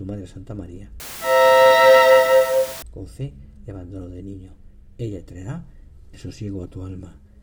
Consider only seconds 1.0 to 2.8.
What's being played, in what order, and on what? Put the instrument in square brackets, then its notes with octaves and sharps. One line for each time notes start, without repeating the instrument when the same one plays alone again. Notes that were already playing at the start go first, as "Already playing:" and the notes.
[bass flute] C5 [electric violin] E5 A#5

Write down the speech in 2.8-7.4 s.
con fe y abandono de niño. Ella traerá el sosiego a tu alma,